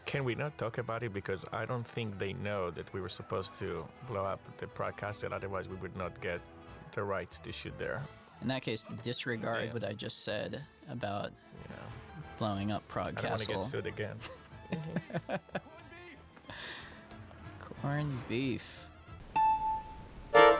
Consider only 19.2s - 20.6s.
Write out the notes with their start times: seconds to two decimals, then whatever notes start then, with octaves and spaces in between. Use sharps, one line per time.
19.36 A5
20.35 E4 A4 A#4 C5 D5 F5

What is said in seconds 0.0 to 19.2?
Can we not talk about it because I don't think they know that we were supposed to blow up the Prague Castle. Otherwise, we would not get the rights to shoot there. In that case, disregard Damn. what I just said about Yeah. blowing up Prague I don't want to Castle. get sued again. Corned beef.